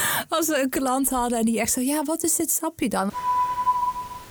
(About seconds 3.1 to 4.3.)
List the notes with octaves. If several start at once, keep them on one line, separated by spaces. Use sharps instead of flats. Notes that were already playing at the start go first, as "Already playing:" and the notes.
B5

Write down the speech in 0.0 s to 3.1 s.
als we een klant hadden en die echt zo, ja, wat is dit sapje dan?